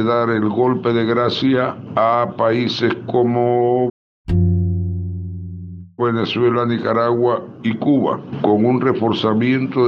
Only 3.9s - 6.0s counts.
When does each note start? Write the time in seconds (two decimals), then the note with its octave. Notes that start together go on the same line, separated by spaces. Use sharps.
4.28 F#2 F3